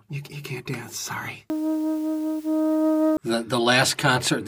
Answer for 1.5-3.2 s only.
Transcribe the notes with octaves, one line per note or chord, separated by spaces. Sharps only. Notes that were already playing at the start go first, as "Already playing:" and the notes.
Already playing: D#4
D#4